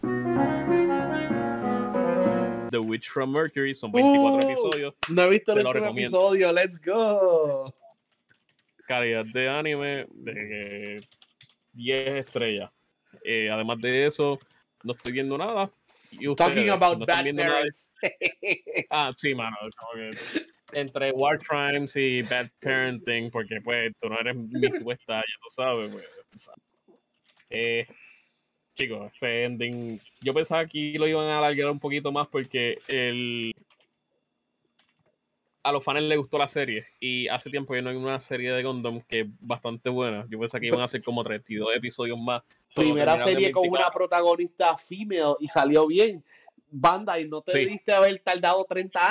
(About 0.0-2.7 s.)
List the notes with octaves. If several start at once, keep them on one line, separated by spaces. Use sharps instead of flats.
B2 F#4
F4
C#2 C#4
D#4
F#3 F4
C#4
C#2
D#4
A#2 C#4
G#3 B3
F#3 B3
F3
F#3
A#2